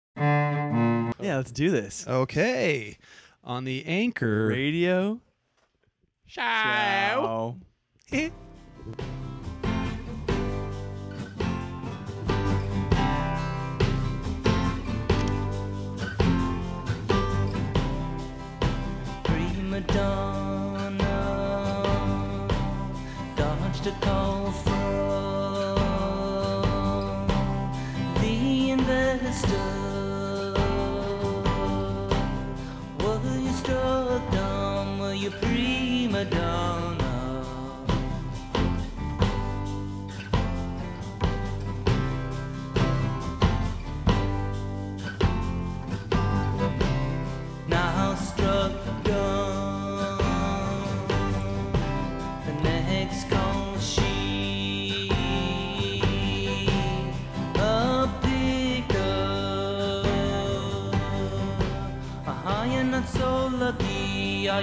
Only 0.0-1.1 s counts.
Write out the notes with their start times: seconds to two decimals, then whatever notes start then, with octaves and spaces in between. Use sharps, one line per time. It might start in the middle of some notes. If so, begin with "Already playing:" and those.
0.18 D3
0.72 A#2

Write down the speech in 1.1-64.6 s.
Yeah, let's do this. Okay, on the anchor Radio. Ciao. Ciao. Eh. Prima donna dodged a call Are